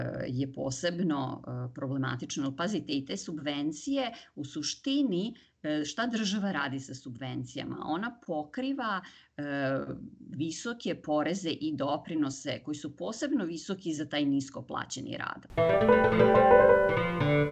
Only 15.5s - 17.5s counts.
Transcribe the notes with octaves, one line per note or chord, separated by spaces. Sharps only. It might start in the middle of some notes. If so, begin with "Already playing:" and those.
E3 E5
G3 D5
A3
G3 B4
A3 A4
F3
G3 B4
G3 C5
B4
C5
B4
E3
F3
D3